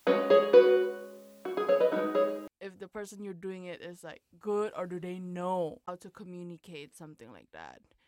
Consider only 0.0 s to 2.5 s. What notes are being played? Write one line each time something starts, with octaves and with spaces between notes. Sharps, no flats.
G#3 C#4 F#4 B4
G#4 C#5
F#4 B4
F#4
G#4
G#4 C#5
B4 D#5
G#3 B3 D#4 F#4 B4
G#4 C#5